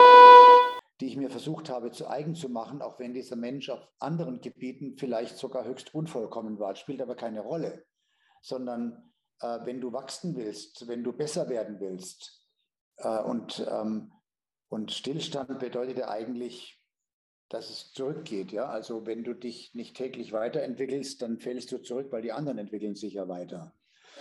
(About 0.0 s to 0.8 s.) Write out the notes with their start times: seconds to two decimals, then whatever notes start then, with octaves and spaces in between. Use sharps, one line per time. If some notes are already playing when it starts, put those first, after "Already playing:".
Already playing: B4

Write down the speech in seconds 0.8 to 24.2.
die ich mir versucht habe zu eigen zu machen, auch wenn dieser Mensch auf anderen Gebieten vielleicht sogar höchst unvollkommen war, spielt aber keine Rolle, sondern wenn du wachsen willst, wenn du besser werden willst äh, und, ähm, und Stillstand bedeutet ja eigentlich, dass es zurückgeht. Ja? Also wenn du dich nicht täglich weiterentwickelst, dann fällst du zurück, weil die anderen entwickeln sich ja weiter.